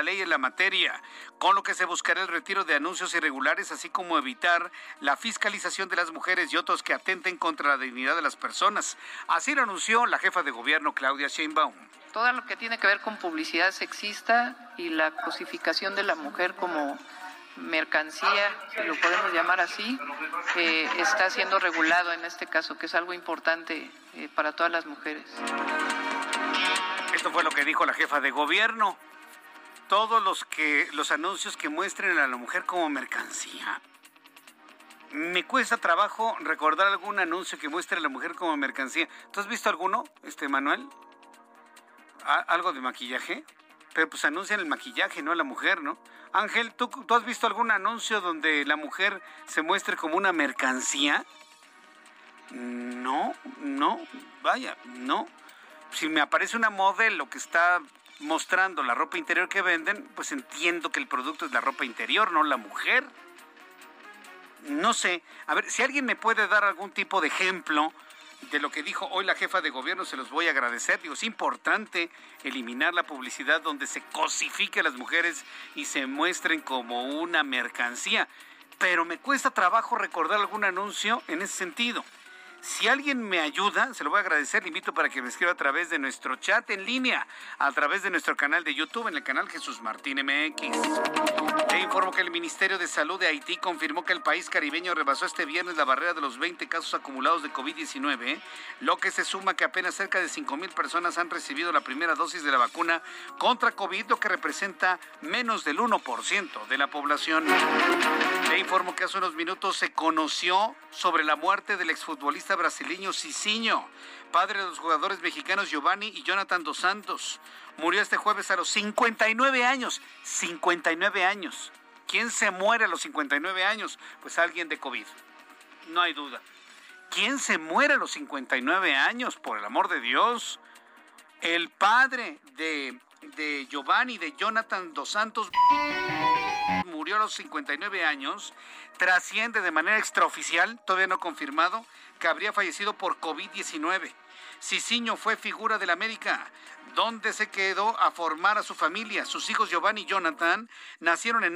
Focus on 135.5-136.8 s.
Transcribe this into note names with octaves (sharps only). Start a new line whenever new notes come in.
B5
D4
F#4
D#3
B4
G4
G#5
F#2